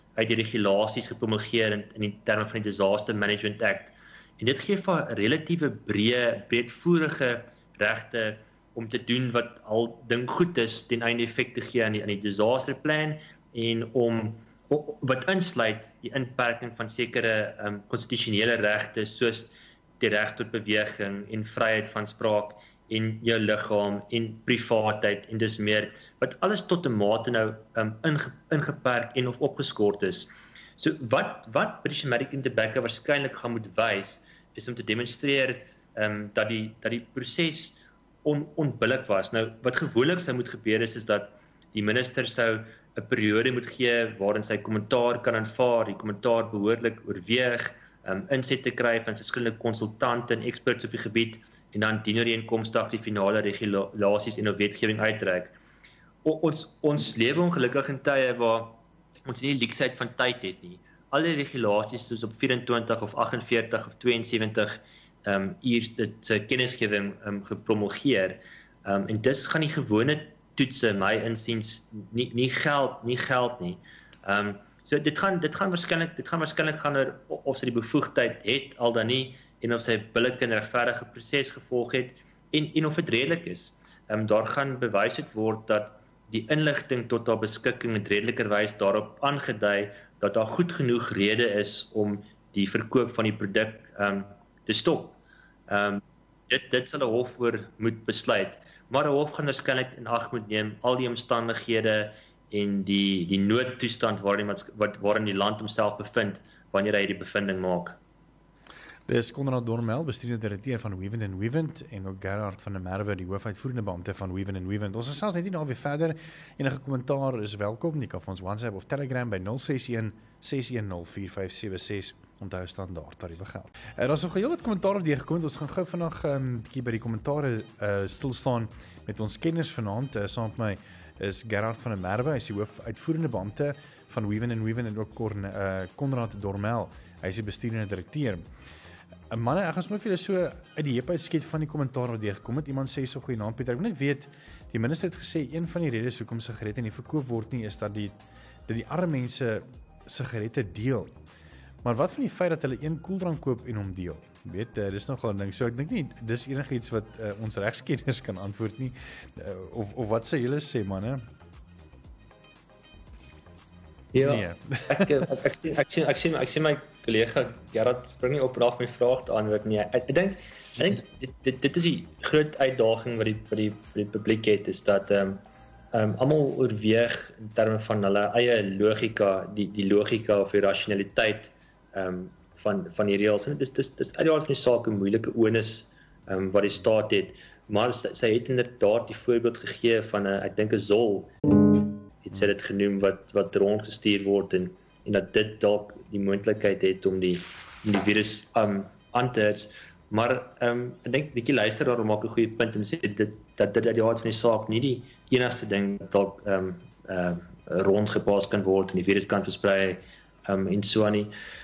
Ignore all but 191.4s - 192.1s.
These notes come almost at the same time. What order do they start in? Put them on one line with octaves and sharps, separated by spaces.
D3 G2 G#3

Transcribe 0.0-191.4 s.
uit die regulasies gepromulgeer in, in die terme van die Disaster Management Act. En dit gee vir relatiewe breë, breedvoerige regte om te doen wat al ding goed is ten einde effek te gee aan die aan die disaster plan en om wat insluit die inperking van sekere um, konstitusionele regte soos die reg tot beweging en vryheid van spraak en jou liggaam en privaatheid en dis meer wat alles tot 'n mate nou um, inge, ingeperk en of opgeskort is. So wat wat British American Tobacco waarskynlik gaan moet wys is om te demonstreer ehm um, dat die dat die proses on, onbillik was. Nou wat gewoonlik sou moet gebeur is is dat die minister sou 'n periode moet gee waarin sy kommentaar kan aanvaar, die kommentaar behoorlik oorweeg, um, insette kry van verskillende konsultante en experts op die gebied en dan dien ooreenkomstig die finale regulasies en wetgewing uitreik. O, ons ons lewe ongelukkig in tye waar ons nie leksheid van tyd het nie. Al die regulasies soos op 24 of 48 of 72 ehm um, uur se kennisgewing ehm um, gepromulgeer. Ehm um, en dis gaan die gewone toetse my insiens nie nie geld nie geld nie. Ehm um, so dit gaan dit gaan waarskynlik dit gaan waarskynlik gaan oor of sy die bevoegdheid het al dan nie en of sy billike en regverdige proses gevolg het en en of dit redelik is. Ehm um, daar gaan bewys het word dat die inligting tot haar beskikking met redelikerwys daarop aangedui dat daar goed genoeg rede is om die verkoop van die produk ehm um, te stop. Ehm um, dit dit sal 'n hof oor moet besluit, maar 'n hof gaan waarskynlik in ag moet neem al die omstandighede en die die noodtoestand waarin wat waarin die land homself bevind wanneer hy die bevinding maak. Dis Konrad Dormel, bestuurende direkteur van Weavent and Weavent en ook Gerard van der Merwe, die hoofuitvoerende beampte van Weavent and Weavent. Ons gesels net nie nou weer verder. Enige kommentaar is welkom. Jy kan ons WhatsApp of Telegram by 061 610 4576 onthou standaard tariewe geld. En uh, daar's nog 'n hele kommentaar wat deurgekom het. Ons gaan gou vanaand 'n um, bietjie by die kommentare uh, stil staan met ons kenners vanaand. Uh, saam met my is Gerard van der Merwe, hy is die hoofuitvoerende beampte van Weavent and Weavent en ook uh, Konrad Dormel, hy is die bestuurende direkteur. 'n Manne, ek gaan sommer vir julle so uit die heup uit skiet van die kommentaar wat deurgekom het. Iemand sê so goeie naam Pieter. Ek wil net weet, die minister het gesê een van die redes hoekom sigarette nie verkoop word nie is dat die dat die arme mense sigarette deel. Maar wat van die feit dat hulle een koeldrank koop en hom deel? Weet, uh, dis nogal 'n ding. So ek dink nie dis enigiets wat uh, ons regskenners kan antwoord nie. Uh, of of wat sê julle sê manne? Ja. Nee. ek ek ek sien ek sien ek sien my kollega Gerard spring nie op raaf my vraag te antwoord nie. Ek, ek dink ek dink dit, dit dit is die groot uitdaging wat die wat die, die publiek het is dat ehm um, ehm um, almal oorweeg in terme van hulle eie logika, die die logika of die rasionaliteit ehm um, van van die reëls en dit is dis dis uit die aard van die saak 'n moeilike onus ehm um, wat die staat het. Maar sy, sy het inderdaad die voorbeeld gegee van 'n ek dink 'n zol